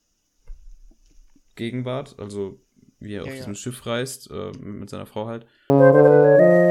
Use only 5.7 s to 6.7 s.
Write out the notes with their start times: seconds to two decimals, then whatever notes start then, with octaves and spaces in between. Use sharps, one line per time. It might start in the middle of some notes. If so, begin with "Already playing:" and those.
Already playing: C#3
5.79 C5
5.93 D3 C5
6.04 C5
6.09 B4
6.24 C#5
6.39 F3 D#5